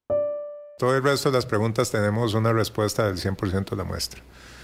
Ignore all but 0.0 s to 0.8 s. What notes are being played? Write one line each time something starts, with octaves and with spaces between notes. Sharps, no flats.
D5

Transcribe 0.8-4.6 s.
Todo el resto de las preguntas tenemos una respuesta del 100% de la muestra.